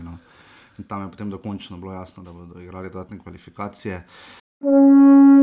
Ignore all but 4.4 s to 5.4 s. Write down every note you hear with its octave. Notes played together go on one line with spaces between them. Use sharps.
C#4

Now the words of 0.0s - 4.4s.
No. In tam je potem dokončno bilo jasno, da bodo igrali dodatne kvalifikacije.